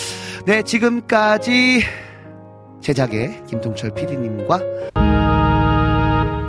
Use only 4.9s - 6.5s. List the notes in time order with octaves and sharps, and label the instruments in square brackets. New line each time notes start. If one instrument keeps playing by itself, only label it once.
[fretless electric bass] A1 D2 G#3 [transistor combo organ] D#4 G#4 A#4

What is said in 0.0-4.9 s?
네 지금까지 제작의 김동철 PD님과